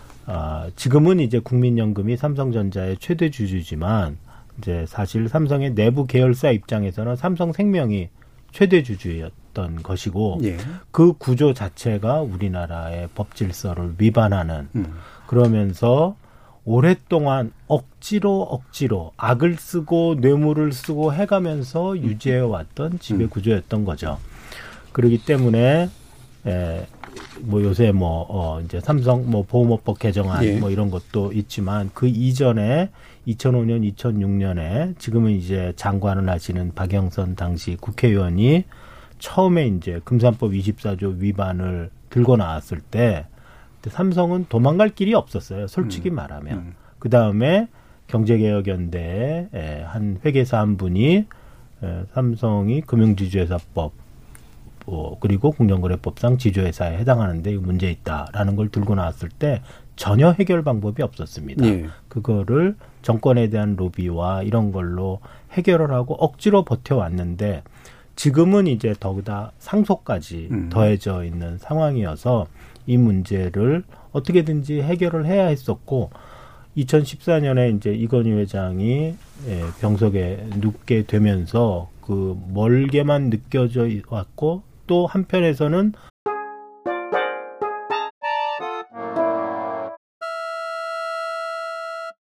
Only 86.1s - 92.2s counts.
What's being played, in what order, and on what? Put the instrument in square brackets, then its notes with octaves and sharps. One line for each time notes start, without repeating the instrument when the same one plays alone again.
[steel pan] G#4
F4 D5
G#4 A#4 C5 D5 F#5
G#4
G#4 A5 A#5
[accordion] D5 A5 A#5
[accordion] F4 A4 D#6 [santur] F#5
[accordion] F#2 A2 A#3
[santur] E4 D5
[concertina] E5 F6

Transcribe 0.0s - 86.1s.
아, 지금은 이제 국민연금이 삼성전자의 최대 주주지만 이제 사실 삼성의 내부 계열사 입장에서는 삼성생명이 최대 주주였던 것이고 예. 그 구조 자체가 우리나라의 법 질서를 위반하는 음. 그러면서 오랫동안 억지로 억지로 악을 쓰고 뇌물을 쓰고 해가면서 유지해 왔던 지배 음. 구조였던 거죠. 그렇기 때문에 에, 뭐 요새 뭐, 어, 이제 삼성 뭐 보험업법 개정안 예. 뭐 이런 것도 있지만 그 이전에 2005년, 2006년에 지금은 이제 장관을 하시는 박영선 당시 국회의원이 처음에 이제 금산법 24조 위반을 들고 나왔을 때 삼성은 도망갈 길이 없었어요. 솔직히 음. 말하면. 음. 그 다음에 경제개혁연대의 한 회계사 한 분이 삼성이 금융지주회사법 뭐 그리고 공정거래법상 지주회사에 해당하는데 이 문제 있다라는 걸 들고 나왔을 때 전혀 해결 방법이 없었습니다. 예. 그거를 정권에 대한 로비와 이런 걸로 해결을 하고 억지로 버텨왔는데 지금은 이제 더구나 상속까지 음. 더해져 있는 상황이어서 이 문제를 어떻게든지 해결을 해야 했었고 2014년에 이제 이건희 회장이 예, 병석에 눕게 되면서 그 멀게만 느껴져 왔고 또 한편에서는